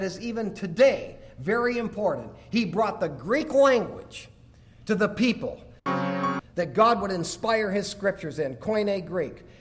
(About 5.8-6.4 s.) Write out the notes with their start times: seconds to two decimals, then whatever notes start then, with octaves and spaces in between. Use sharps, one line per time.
5.86 C#3 F#3 C4 C#6
6.23 C#6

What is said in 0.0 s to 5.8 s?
is even today very important. He brought the Greek language to the people